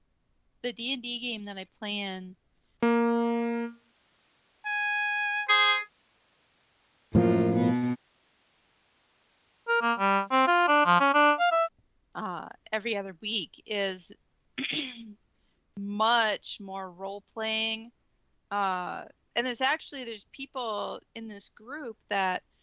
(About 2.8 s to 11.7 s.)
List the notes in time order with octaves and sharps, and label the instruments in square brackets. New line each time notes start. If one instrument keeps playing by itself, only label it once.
[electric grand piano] A#3
[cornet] G#5
[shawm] G#4 [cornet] C5
[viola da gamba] F#2 F4 [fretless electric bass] A2 F3 A#3
[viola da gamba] B2 B3
[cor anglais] A#4
A#3
G3
C4
F4
D4
F3
C#4
D4
F5
E5